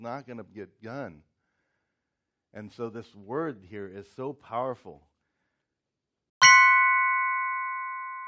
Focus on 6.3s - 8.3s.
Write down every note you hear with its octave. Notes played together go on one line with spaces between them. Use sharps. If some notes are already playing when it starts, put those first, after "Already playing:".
C6 F#6 B6 C#7 F#7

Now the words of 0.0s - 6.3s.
not going to get done. And so, this word here is so powerful